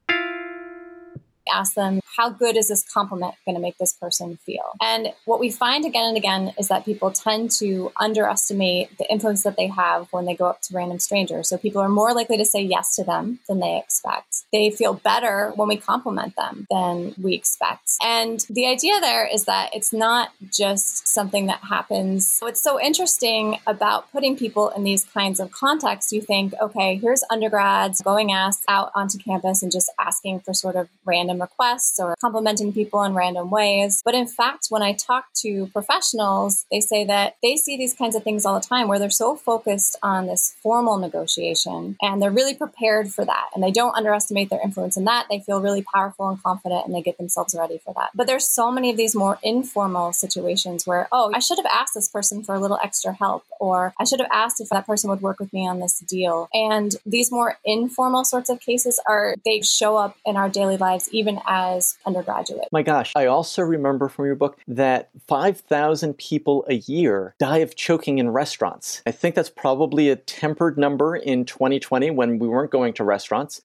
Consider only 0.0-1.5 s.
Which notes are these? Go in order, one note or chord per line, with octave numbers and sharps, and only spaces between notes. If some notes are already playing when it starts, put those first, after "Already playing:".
E4 F4 F5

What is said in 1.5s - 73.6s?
ask them, how good is this compliment going to make this person feel? And what we find again and again is that people tend to underestimate the influence that they have when they go up to random strangers. So people are more likely to say yes to them than they expect. They feel better when we compliment them than we expect. And the idea there is that it's not just something that happens. What's so interesting about putting people in these kinds of contexts, you think, okay, here's undergrads going asked out onto campus and just asking for sort of random requests or complimenting people in random ways. But in fact, when I talk to professionals, they say that they see these kinds of things all the time where they're so focused on this formal negotiation and they're really prepared for that and they don't underestimate their influence in that. They feel really powerful and confident and they get themselves ready for that. But there's so many of these more informal situations where, oh, I should have asked this person for a little extra help or I should have asked if that person would work with me on this deal. And these more informal sorts of cases are, they show up in our daily lives even as undergraduate. My gosh, I also remember from your book that 5,000 people a year die of choking in restaurants. I think that's probably a tempered number in 2020 when we weren't going to restaurants,